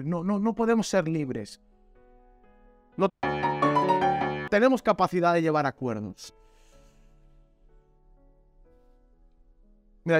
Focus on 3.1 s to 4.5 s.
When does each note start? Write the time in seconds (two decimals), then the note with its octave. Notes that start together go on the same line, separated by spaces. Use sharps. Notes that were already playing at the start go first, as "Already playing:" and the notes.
3.23 D2
3.43 D2 A#5
3.62 D3 C#6
3.75 B5
3.82 F#3
3.89 A#5
4.01 D2 G5
4.21 D2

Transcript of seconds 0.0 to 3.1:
no, no, no podemos ser libres. No